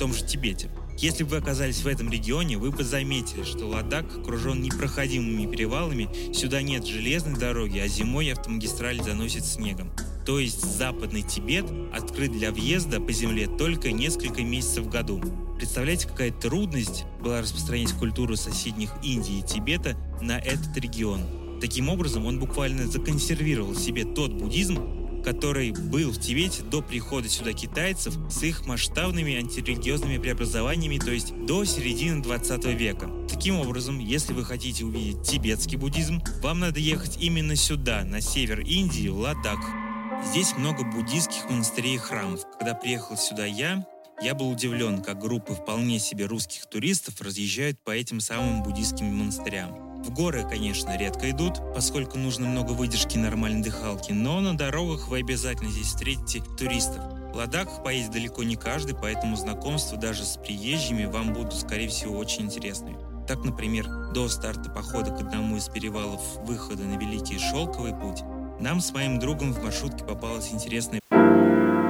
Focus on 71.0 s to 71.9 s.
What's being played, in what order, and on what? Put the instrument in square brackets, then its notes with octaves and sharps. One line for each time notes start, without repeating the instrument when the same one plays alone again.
[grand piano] G2 F3 A#3 E4 G4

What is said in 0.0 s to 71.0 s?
том же Тибете. Если бы вы оказались в этом регионе, вы бы заметили, что Ладак окружен непроходимыми перевалами, сюда нет железной дороги, а зимой автомагистраль заносит снегом. То есть западный Тибет открыт для въезда по земле только несколько месяцев в году. Представляете, какая трудность была распространять культуру соседних Индии и Тибета на этот регион. Таким образом, он буквально законсервировал себе тот буддизм, который был в Тибете до прихода сюда китайцев с их масштабными антирелигиозными преобразованиями, то есть до середины 20 века. Таким образом, если вы хотите увидеть тибетский буддизм, вам надо ехать именно сюда, на север Индии, в Ладак. Здесь много буддийских монастырей и храмов. Когда приехал сюда я, я был удивлен, как группы вполне себе русских туристов разъезжают по этим самым буддийским монастырям. В горы, конечно, редко идут, поскольку нужно много выдержки нормальной дыхалки, но на дорогах вы обязательно здесь встретите туристов. В Ладак поедет далеко не каждый, поэтому знакомства даже с приезжими вам будут, скорее всего, очень интересными. Так, например, до старта похода к одному из перевалов выхода на Великий Шелковый путь нам с моим другом в маршрутке попалась интересная